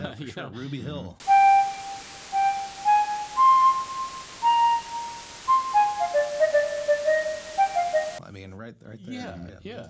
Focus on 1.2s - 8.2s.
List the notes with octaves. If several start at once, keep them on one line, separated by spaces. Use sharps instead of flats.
G5
G5
G#5
C6
A#5
C6
G#5
F5
D5
D#5
D5
D5
D#5
G5
F5
D#5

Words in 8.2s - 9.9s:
I mean, right, right there. Yeah, yeah.